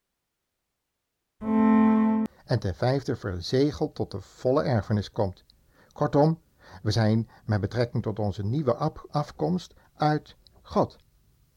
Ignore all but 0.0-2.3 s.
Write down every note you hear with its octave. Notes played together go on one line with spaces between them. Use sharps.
A3 C4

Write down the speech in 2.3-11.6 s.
En ten vijfde verzegeld tot de volle erfenis komt. Kortom, we zijn met betrekking tot onze nieuwe afkomst uit God.